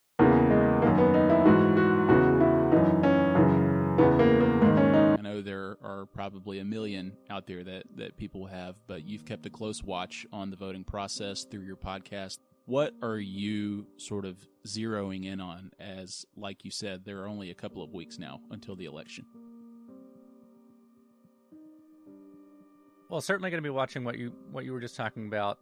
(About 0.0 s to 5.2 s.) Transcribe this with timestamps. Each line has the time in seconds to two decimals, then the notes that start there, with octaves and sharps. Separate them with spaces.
0.19 E2 C#3 E3 A#3
0.50 G#3
0.82 D#3 A#3
0.86 F#2
0.98 B3
1.14 D#4
1.30 E4
1.45 G#2 E3 F#4
1.77 F#4
2.08 E2 C#3 E3 F#4
2.40 E4
2.72 F#2 E3 D#4
3.03 C#4
3.35 F#2 C#3 E3
3.98 E2 C#3 E3 B3
4.19 A#3
4.41 A#3
4.61 G#2 A#3
4.66 D#3
4.77 C#4
4.93 D#4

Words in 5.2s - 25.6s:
I know there are probably a million out there that, that people have, but you've kept a close watch on the voting process through your podcast. What are you sort of zeroing in on as, like you said, there are only a couple of weeks now until the election? Well, certainly going to be watching what you what you were just talking about.